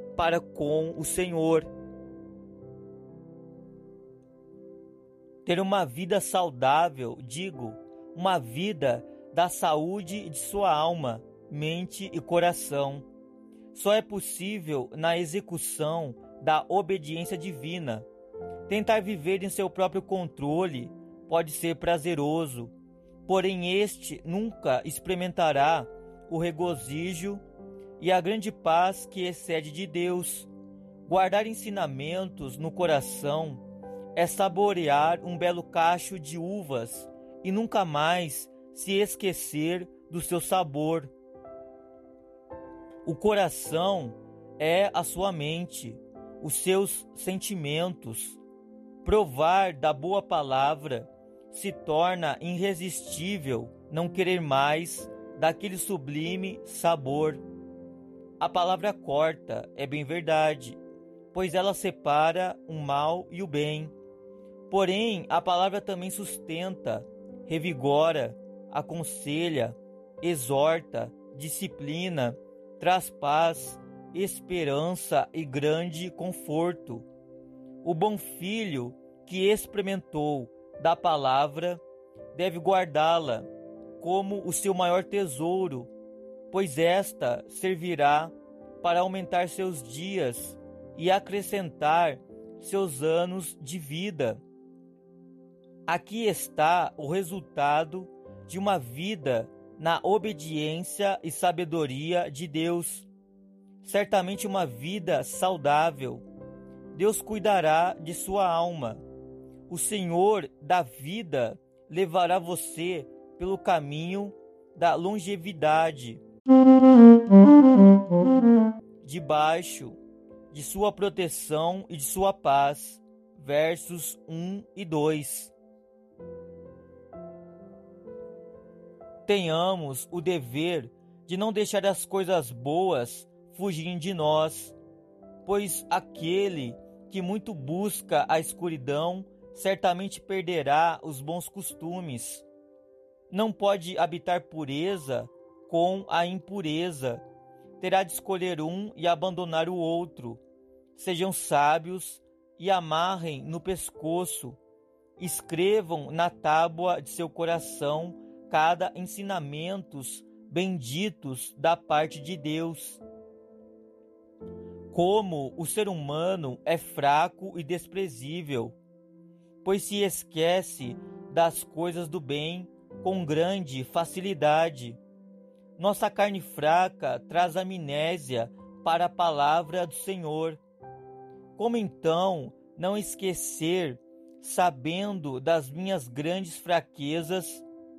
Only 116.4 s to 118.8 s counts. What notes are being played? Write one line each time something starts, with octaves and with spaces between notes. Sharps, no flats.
C4
C4
C4
A#3
G3
D4
C4
G3
F3
C4
A#3
A3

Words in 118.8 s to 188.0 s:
debaixo de sua proteção e de sua paz. Versos 1 e 2. Tenhamos o dever de não deixar as coisas boas fugirem de nós, pois aquele que muito busca a escuridão certamente perderá os bons costumes. Não pode habitar pureza com a impureza. Terá de escolher um e abandonar o outro. Sejam sábios e amarrem no pescoço escrevam na tábua de seu coração cada ensinamentos benditos da parte de Deus. Como o ser humano é fraco e desprezível, pois se esquece das coisas do bem com grande facilidade. Nossa carne fraca traz amnésia para a palavra do Senhor. Como então não esquecer, sabendo das minhas grandes fraquezas,